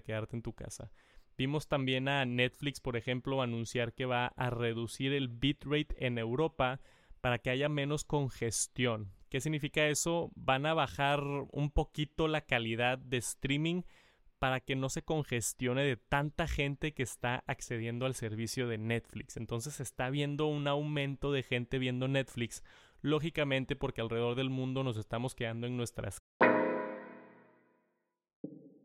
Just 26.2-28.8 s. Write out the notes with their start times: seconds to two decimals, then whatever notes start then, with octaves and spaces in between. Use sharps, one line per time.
26.41 B2 F3 G#3 A3 D#4 B4